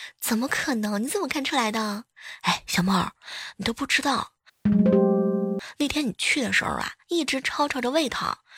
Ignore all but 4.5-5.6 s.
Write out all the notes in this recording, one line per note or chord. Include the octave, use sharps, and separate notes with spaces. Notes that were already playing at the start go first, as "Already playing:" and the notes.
G#3
F#3
A3
C5
G4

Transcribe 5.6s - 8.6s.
那天你去的时候啊，一直吵吵着胃疼。